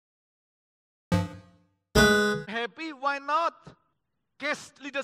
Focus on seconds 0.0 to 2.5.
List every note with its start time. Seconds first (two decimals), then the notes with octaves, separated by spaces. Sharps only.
1.12 G2 F3
1.96 B1 C#3 G#3 A3 B4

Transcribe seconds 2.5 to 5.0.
happy, why not? Case leader